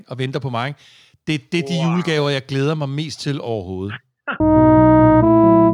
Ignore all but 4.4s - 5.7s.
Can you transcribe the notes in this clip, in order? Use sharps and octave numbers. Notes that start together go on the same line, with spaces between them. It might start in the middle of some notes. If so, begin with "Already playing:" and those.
Already playing: B1 G#2 D#4
B2
B1
A#2
A3 E4
F#3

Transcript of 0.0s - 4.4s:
og venter på mig, det, det er de Wow. julegaver, jeg glæder mig mest til overhovedet.